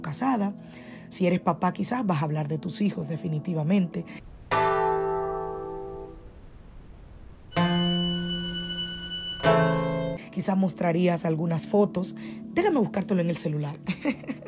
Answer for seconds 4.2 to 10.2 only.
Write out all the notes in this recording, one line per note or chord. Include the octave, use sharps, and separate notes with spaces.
E3 G4 A4
F3 F#6
C#3 E3 A3 C5